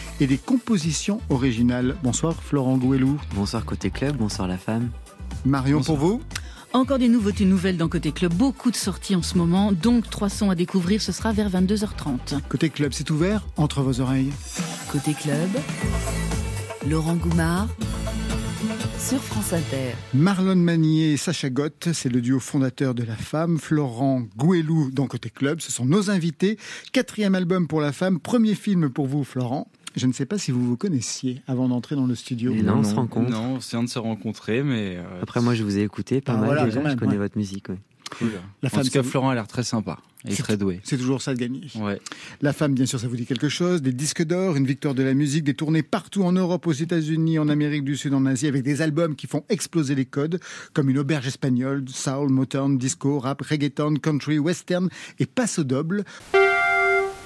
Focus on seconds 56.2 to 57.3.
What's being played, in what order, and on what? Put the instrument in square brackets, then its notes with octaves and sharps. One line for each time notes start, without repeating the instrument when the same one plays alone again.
[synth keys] G4 [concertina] F5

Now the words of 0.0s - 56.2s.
et des compositions originales. Bonsoir Florent Gouelou. Bonsoir Côté Club, bonsoir la femme. Marion pour vous? Encore des nouveautés nouvelles dans Côté Club, beaucoup de sorties en ce moment, donc trois sons à découvrir, ce sera vers 22h30. Côté Club, c'est ouvert entre vos oreilles. Côté Club, Laurent Goumard sur France Inter. Marlon Manier et Sacha Gott, c'est le duo fondateur de La Femme. Florent Gouelou dans Côté Club, ce sont nos invités. Quatrième album pour La Femme, premier film pour vous, Florent. Je ne sais pas si vous vous connaissiez avant d'entrer dans le studio. non, on se rencontre. Non, on vient de se rencontrer, mais. Euh, Après, moi, je vous ai écouté pas ah, mal déjà. je connais votre musique. Cool. La femme, en tout cas, Florent a l'air très sympa et très doué. C'est toujours ça de gagner. Ouais. La femme, bien sûr, ça vous dit quelque chose. Des disques d'or, une victoire de la musique, des tournées partout en Europe, aux États-Unis, en Amérique du Sud, en Asie, avec des albums qui font exploser les codes, comme une auberge espagnole, soul, motown, disco, rap, reggaeton, country, western et passo double